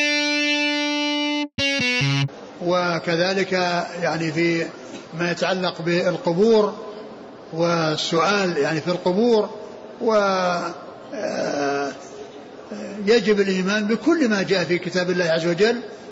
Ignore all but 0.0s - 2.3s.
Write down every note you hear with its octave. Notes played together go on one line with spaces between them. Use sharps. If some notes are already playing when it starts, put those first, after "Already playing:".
Already playing: D4
C#4
B3
C#3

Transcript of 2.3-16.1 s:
وكذلك يعني في ما يتعلق بالقبور والسؤال يعني في القبور و آه، يجب الإيمان بكل ما جاء في كتاب الله عز وجل